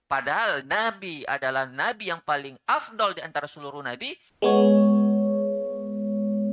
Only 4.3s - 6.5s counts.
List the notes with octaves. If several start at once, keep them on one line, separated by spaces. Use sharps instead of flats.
G#3 B3 C#5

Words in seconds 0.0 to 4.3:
Padahal Nabi adalah Nabi yang paling afdol di antara seluruh Nabi